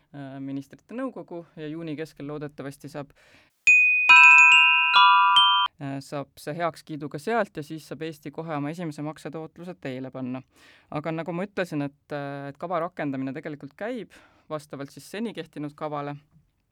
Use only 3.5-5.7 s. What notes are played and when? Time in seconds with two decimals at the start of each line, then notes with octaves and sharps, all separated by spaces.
3.67 D#7
4.09 B5 E6 G6 D#7
4.16 E7
4.23 D#7
4.31 E7
4.38 D#7
4.52 F7
4.94 B5 D6 F6
5.36 G7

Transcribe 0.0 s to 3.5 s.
ministrite nõukogu ja juuni keskel loodetavasti saab,